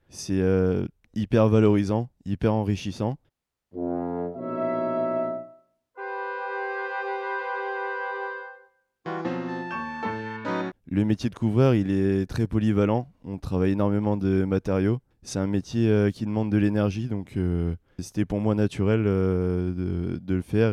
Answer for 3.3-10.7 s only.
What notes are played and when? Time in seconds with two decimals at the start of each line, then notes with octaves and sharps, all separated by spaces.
3.74 F2
4.37 A#1 B2 D#4 C#5 E5
5.97 G4 B4 C5
9.06 E3 G3 F4 F#4
9.25 B2 F3 F#3 C4
9.48 A5
9.71 D#2 C#6 G6 E7
10.03 A2 A4
10.45 F#3 C#4 D#4 B4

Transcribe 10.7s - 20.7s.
Le métier de couvreur, il est très polyvalent. On travaille énormément de matériaux. C'est un métier euh, qui demande de l'énergie, donc c'était pour moi naturel de, de le faire.